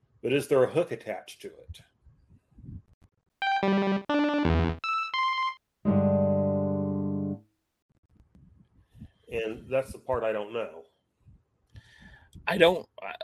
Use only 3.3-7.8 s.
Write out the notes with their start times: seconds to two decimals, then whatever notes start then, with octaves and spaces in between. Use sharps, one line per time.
3.42 G5
3.63 G3
4.09 D4
4.45 E2
4.84 E6
5.14 C6
5.85 G2 D3 G3 G#3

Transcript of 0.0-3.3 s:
but is there a hook attached to it?